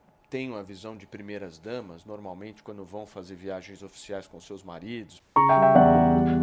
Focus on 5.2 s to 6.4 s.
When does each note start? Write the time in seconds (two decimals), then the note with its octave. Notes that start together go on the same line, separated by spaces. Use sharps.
5.36 C#3 A#5 C#6
5.49 E5 G5
5.56 G3
5.62 E5 G5
5.75 E2 D5 F#5
5.95 E2
6.14 G3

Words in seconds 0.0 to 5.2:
tenham a visão de primeiras damas, normalmente quando vão fazer viagens oficiais com seus maridos,